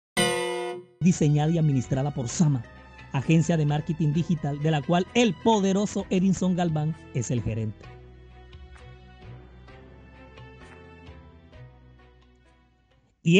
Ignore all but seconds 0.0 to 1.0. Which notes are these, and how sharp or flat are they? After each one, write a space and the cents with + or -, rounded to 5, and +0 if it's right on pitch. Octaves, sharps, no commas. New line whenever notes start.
F3 +30 B4 -20 B5 +0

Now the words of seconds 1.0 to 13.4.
diseñada y administrada por Sama, agencia de marketing digital de la cual el poderoso Edinson Galván es el gerente. Y